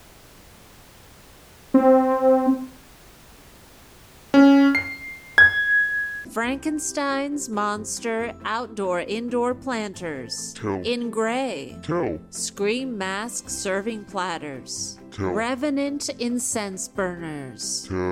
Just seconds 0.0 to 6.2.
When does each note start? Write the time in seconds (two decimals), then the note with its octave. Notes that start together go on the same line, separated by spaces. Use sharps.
1.74 C4
4.34 C#4
4.75 C7
5.38 G#6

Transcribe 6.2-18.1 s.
Frankenstein's monster outdoor indoor planters. In gray. Scream mask serving platters. Revenant incense burners.